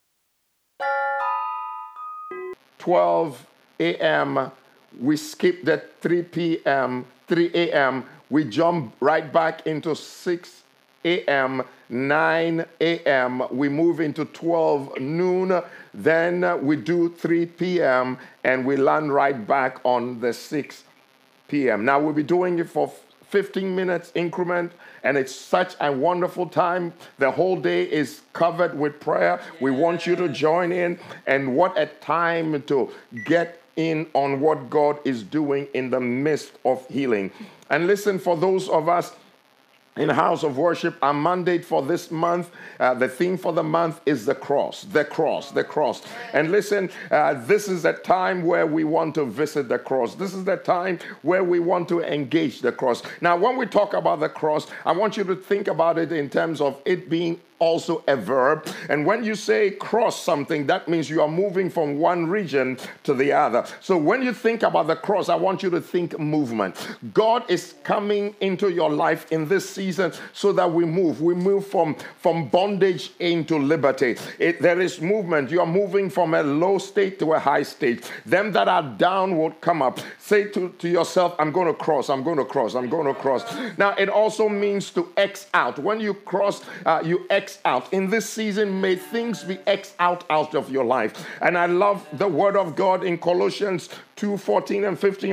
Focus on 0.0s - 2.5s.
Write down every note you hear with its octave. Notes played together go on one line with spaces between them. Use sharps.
C#5 F#5 G#5 F6 A6 B6
A5 B5 D#6 E6
D#6
F#4